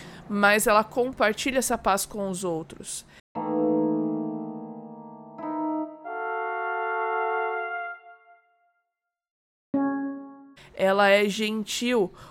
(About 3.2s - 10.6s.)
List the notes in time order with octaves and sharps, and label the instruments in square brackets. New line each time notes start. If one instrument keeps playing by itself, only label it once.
[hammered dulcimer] D#3 E3 A3 A#3
D#4 E4
[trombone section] F#4 A4 [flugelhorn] F5
[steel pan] C#4